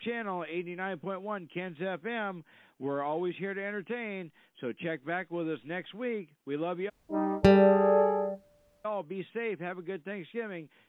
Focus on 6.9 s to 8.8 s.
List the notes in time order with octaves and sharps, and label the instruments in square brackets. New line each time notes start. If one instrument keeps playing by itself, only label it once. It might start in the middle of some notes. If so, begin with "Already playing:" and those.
[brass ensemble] G3 D#4
[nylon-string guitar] G3 [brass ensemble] G#4 A4 D5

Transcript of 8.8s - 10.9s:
all. Be safe. Have a good Thanksgiving.